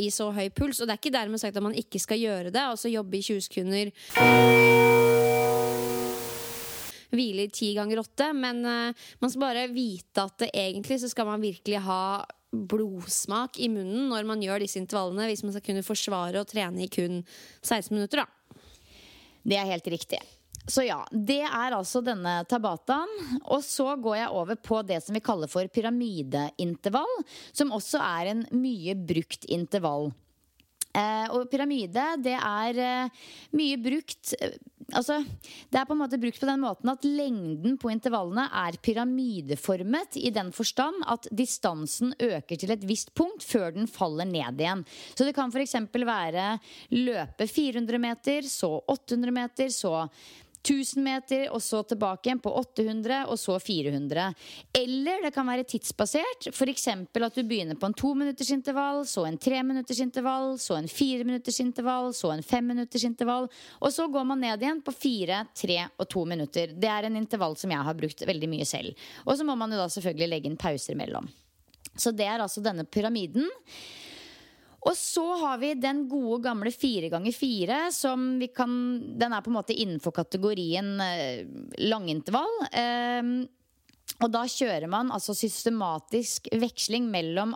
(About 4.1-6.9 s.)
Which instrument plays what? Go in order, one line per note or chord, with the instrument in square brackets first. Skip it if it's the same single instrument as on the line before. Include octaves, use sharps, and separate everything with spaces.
[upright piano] B2 B4 F#5 [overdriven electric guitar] A#4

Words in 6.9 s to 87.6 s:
hvile i 10 ganger 8, men eh, man skal bare vite at det egentlig så skal man virkelig ha blodsmak i munnen når man gjør disse intervallene, hvis man skal kunne forsvare å trene i kun 16 minutter, da. Det er helt riktig. Så ja, det er altså denne tabataen. Og så går jeg over på det som vi kaller for pyramideintervall, som også er en mye brukt intervall. Eh, og pyramide, det er eh, mye brukt eh, Altså, det er på en måte brukt på den måten at lengden på intervallene er pyramideformet i den forstand at distansen øker til et visst punkt før den faller ned igjen. Så det kan f.eks. være løpe 400 meter, så 800 meter, så 1000 meter, og så tilbake igjen på 800, og så 400. Eller det kan være tidsbasert. F.eks. at du begynner på en tominuttersintervall, minutters intervall, så en treminuttersintervall, minutters intervall, så en fireminuttersintervall, minutters intervall, så en femminuttersintervall, minutters intervall. Og så går man ned igjen på fire, tre og to minutter. Det er en intervall som jeg har brukt veldig mye selv. Og så må man jo da selvfølgelig legge inn pauser imellom. Så det er altså denne pyramiden. Og så har vi den gode, gamle fire ganger fire, som vi kan Den er på en måte innenfor kategorien eh, langintervall. Eh, og da kjører man altså systematisk veksling mellom